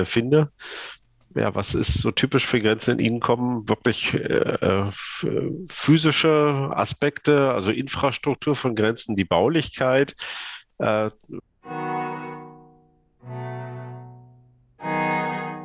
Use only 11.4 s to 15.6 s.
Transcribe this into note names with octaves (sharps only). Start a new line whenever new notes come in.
D#3 F#3 B3 F#4
B2 F#3 A3
D#3 F#3 B3 D#4 G#4